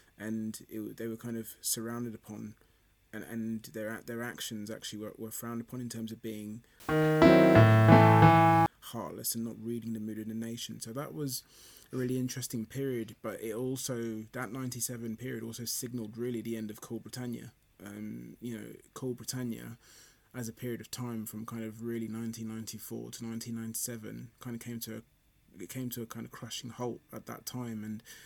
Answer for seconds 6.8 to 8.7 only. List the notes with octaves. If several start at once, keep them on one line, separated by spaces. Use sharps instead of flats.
D#3
F#3 C4 E4
A2
E3 A3
E3